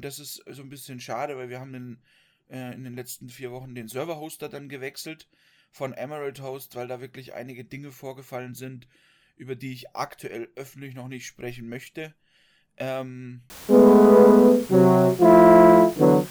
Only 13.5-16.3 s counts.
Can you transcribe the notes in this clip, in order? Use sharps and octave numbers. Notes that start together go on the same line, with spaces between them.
G#3 A3 B3
C3 F#3
F3 A3 E4 F4
D3 E3 F#3 B3